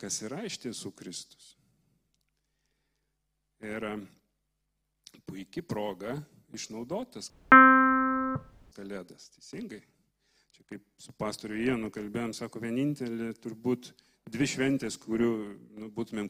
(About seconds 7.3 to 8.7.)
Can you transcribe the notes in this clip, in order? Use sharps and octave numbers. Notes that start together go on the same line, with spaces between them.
C4